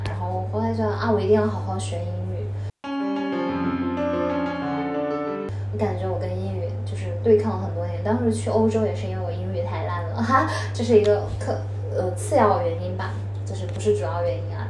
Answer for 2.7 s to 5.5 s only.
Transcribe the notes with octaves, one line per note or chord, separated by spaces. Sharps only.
C#4
G3
C#4
F3
F2
F2
F3
D4
F3
C#4
C#4
D3
A4
D4
A4
G3